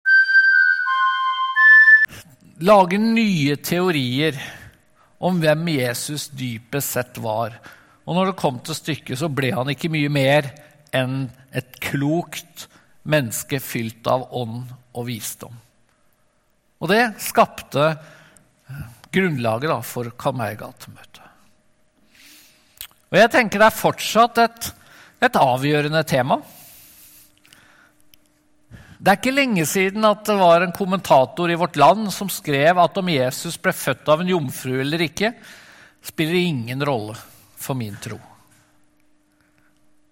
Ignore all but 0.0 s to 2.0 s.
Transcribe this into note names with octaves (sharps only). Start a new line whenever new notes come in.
G6
F#6
C6
A6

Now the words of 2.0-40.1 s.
lage nye teorier om hvem Jesus dypest sett var. Og når det kom til stykket, så ble han ikke mye mer enn et klokt menneske fylt av ånd og visdom. Og det skapte grunnlaget for Karmøy-gatemøtet. Og jeg tenker det er fortsatt et, et avgjørende tema. Det er ikke lenge siden at det var en kommentator i Vårt Land som skrev at om Jesus ble født av en jomfru eller ikke, spiller ingen rolle for min tro.